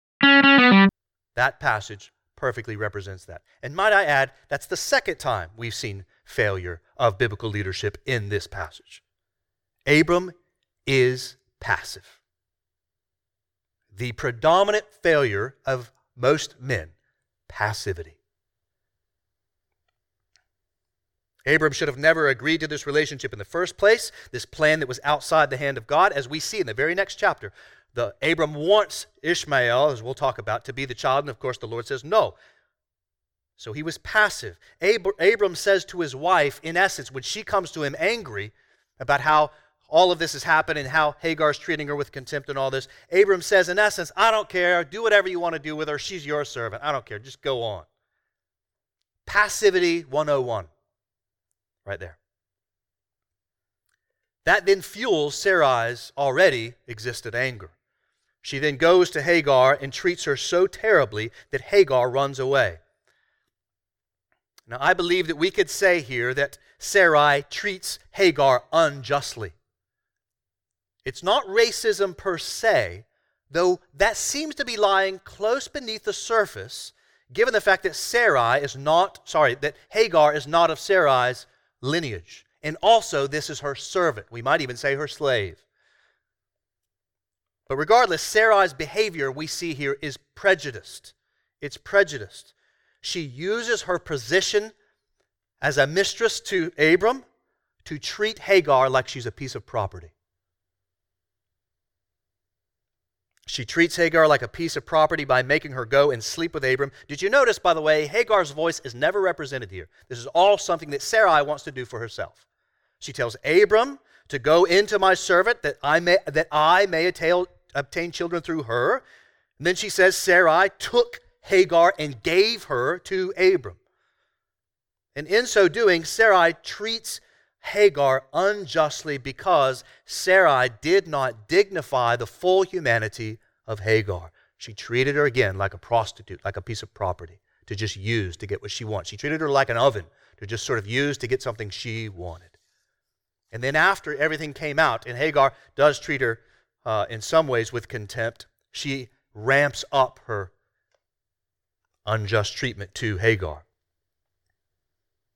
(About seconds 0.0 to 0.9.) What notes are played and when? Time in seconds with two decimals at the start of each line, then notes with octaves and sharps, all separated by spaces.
0.23 C#4
0.43 C#4
0.58 B3
0.71 G3